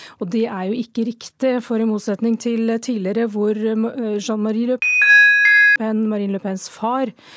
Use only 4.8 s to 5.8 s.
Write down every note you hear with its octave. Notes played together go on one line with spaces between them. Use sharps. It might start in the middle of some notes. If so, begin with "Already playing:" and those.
D#7
G#6
C7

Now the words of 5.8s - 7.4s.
Pen, Marine Le Pens far,